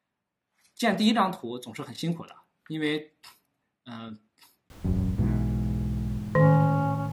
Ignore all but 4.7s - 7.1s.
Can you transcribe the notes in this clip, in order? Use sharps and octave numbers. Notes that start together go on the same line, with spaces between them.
E1 A1 F#2
B1 G#2 B2 E3
A2 D#3 C#4
C#4